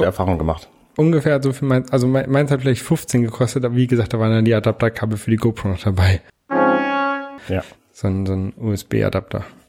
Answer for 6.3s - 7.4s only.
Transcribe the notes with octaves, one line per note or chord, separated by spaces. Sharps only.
G#2 F3 C4 C#4